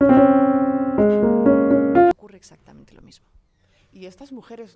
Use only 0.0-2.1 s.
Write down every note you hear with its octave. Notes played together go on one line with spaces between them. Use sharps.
C#4
C4
C#4
G#3
A#3
C#4
C#4
F4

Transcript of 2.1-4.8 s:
ocurre exactamente lo mismo. ¿Y estas mujeres,